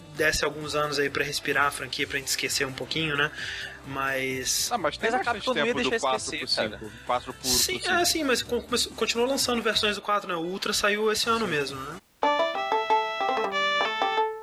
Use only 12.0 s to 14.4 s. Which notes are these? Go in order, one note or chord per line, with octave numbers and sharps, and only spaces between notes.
D4 D5
E4
G4 E5
A4
A4
G4
C4
A3
G3
D5
G3
A3 A4
G4
A4